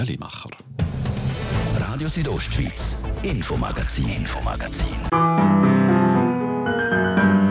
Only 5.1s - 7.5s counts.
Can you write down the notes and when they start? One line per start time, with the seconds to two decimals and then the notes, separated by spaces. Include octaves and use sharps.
5.12 E3 D6
5.38 G2
5.63 C3
5.89 F3
6.15 B3
6.40 G#3
6.66 A#3 F#6
6.79 G6
6.92 F#2 G6
7.04 F#6
7.17 G2 G6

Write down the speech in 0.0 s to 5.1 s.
Limacher. Radio Südostschweiz, Infomagazin, Infomagazin.